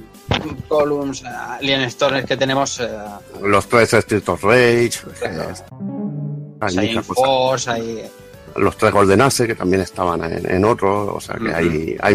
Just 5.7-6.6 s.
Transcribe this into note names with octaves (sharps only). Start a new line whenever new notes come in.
C3
G3
C#4
G#3
D3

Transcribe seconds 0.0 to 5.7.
Columns, Alien Stormers que tenemos, eh, Los tres Street of Rage, eh,